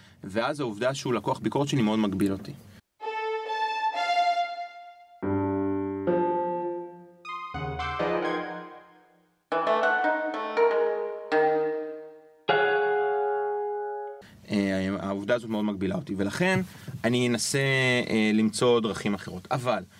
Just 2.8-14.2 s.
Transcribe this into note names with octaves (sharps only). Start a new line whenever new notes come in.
A4
A5
F5
G2
F3
C6 D#6
D#2 C#3 F#5
F#5 C6 D6 E6 G6
F3 D#4 G#4 B4 D5 D#5
A#4 F#5 G5 C6 G#6
E3
A3
F#5
D#4
A3
A#4
G#3
D#3
G#4 C#5 F5 F#5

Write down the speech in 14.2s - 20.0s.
אה, העובדה הזאת מאוד מגבילה אותי, ולכן אני אנסה אה, למצוא דרכים אחרות. אבל